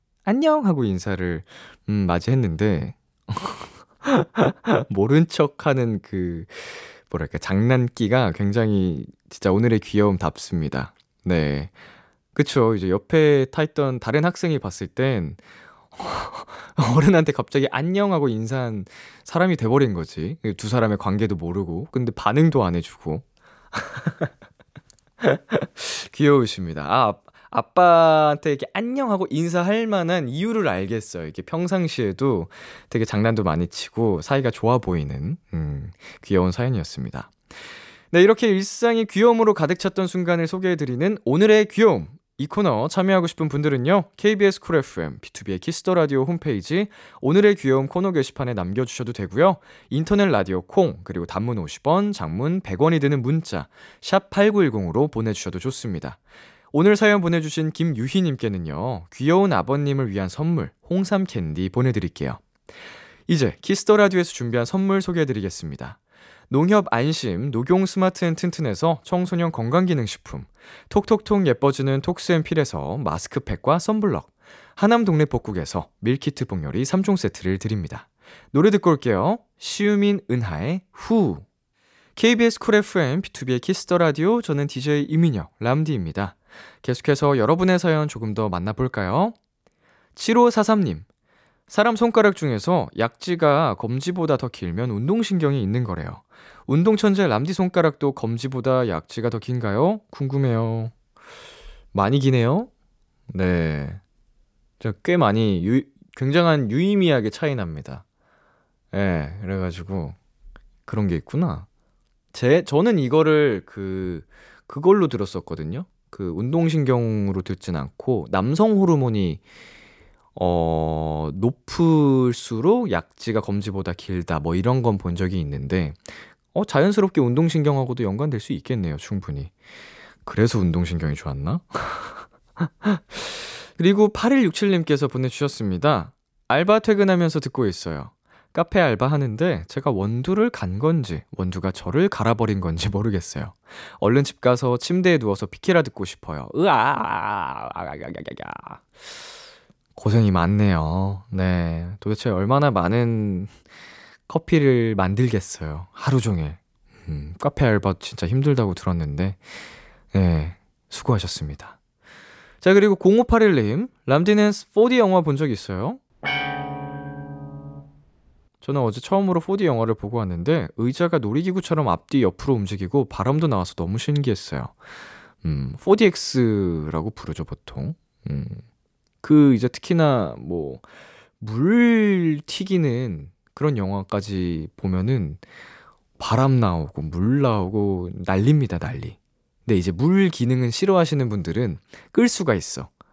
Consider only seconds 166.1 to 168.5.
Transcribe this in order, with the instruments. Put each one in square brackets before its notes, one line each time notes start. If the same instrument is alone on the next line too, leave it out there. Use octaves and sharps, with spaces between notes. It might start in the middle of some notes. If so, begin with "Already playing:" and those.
[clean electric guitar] D2 C#3 F#5 G5